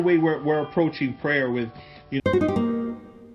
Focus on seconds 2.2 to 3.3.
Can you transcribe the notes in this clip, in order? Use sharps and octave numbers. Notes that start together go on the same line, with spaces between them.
C5
F#4
D#4
G4
A#3